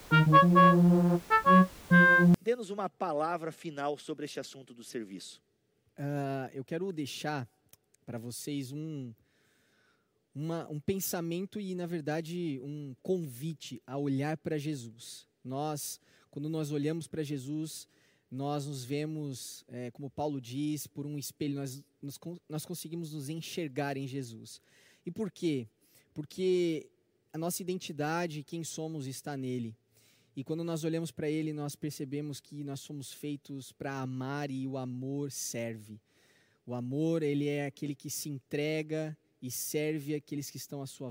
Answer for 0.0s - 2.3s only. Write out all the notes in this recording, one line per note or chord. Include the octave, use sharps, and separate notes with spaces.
D#3 A#4
D#3
C#5
F3
C#5
A4
F#3 C#5
F3 C5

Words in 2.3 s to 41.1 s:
dê-nos uma palavra final sobre este assunto do serviço. Ah, eu quero deixar para vocês um, uma- um pensamento e, na verdade, um convite a olhar para Jesus. Nós, quando nós olhamos para Jesus, nós nos vemos, é, como Paulo diz, por um espelho, nós, nós, nós conseguimos nos enxergar em Jesus. E por quê? Porque a nossa identidade, quem somos, está nele. E quando nós olhamos para ele, nós percebemos que nós somos feitos para amar e o amor serve. O amor, ele é aquele que se entrega e serve aqueles que estão à sua